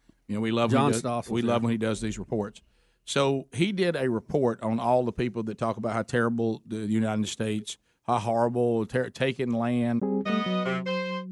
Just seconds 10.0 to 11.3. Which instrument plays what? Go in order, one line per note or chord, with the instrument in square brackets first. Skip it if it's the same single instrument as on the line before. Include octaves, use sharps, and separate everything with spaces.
[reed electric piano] G3 C4 G#4
[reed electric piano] G3 A3 [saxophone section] B3 D#5
[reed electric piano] F#3
[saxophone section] C3
C5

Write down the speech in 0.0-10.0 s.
You know, we love when John he does, Stossel, We yeah. love when he does these reports. So he did a report on all the people that talk about how terrible the United States, how horrible ter- taking land.